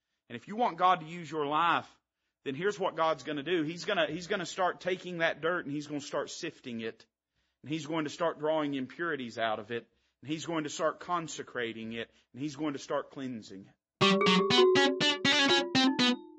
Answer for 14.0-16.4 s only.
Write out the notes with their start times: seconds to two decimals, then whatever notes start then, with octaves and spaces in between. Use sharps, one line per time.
14.01 G3 G4
14.21 G#4
14.27 F#3
14.39 G4
14.51 B3
14.58 F#4
14.76 C#4
15.01 D4
15.25 C#4
15.32 D4
15.39 C#4
15.50 C#4 F4
15.75 C4
15.87 D#4
15.99 B3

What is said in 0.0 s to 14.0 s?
And if you want God to use your life, then here's what God's going to do. He's going to, He's going to start taking that dirt and He's going to start sifting it. And He's going to start drawing impurities out of it. And He's going to start consecrating it. And He's going to start cleansing it.